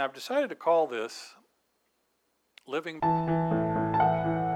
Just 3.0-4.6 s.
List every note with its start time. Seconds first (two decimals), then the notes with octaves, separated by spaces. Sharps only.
3.02 E3 A5
3.27 E3
3.51 A2
3.76 A2
3.94 A5
4.00 E3 F#5
4.25 E3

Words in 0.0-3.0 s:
I've decided to call this Living